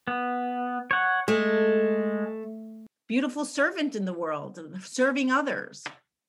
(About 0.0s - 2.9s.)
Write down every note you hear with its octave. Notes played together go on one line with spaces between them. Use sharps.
B3
C#5 F#5
G#3 A3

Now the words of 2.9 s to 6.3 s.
beautiful servant in the world, serving others?